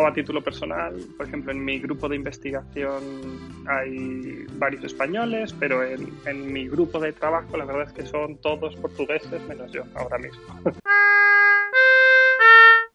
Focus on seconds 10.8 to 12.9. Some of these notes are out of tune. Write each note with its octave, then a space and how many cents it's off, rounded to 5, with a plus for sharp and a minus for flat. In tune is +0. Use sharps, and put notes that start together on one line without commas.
G#4 -30
C5 -5
A#4 -45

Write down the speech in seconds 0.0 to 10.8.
a título personal, por ejemplo, en mi grupo de investigación hay varios españoles, pero en, en, mi grupo de trabajo la verdad es que son todos portugueses menos yo ahora mismo.